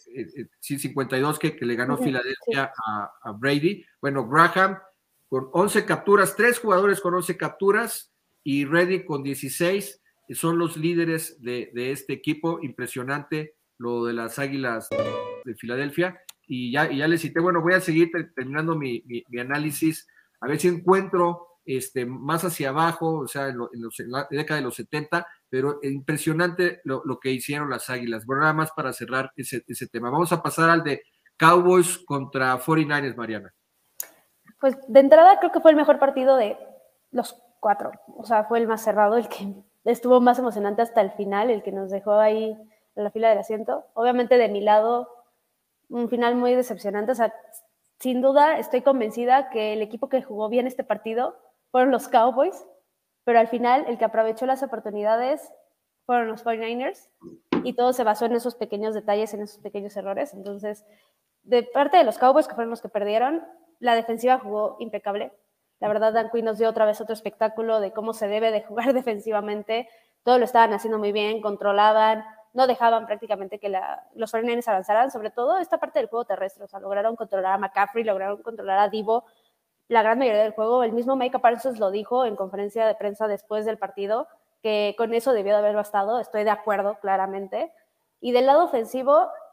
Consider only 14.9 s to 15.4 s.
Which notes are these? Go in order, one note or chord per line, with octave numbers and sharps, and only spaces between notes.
C#5
D5
B4